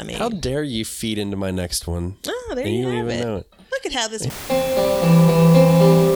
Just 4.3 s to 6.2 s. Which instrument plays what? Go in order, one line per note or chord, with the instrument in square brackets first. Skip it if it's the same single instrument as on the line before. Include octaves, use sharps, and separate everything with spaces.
[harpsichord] C4
G3
E3
E3
C4
G3